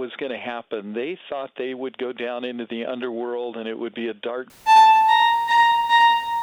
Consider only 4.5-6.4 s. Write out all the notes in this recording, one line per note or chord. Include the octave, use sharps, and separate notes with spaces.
A5
A#5
A#5
A#5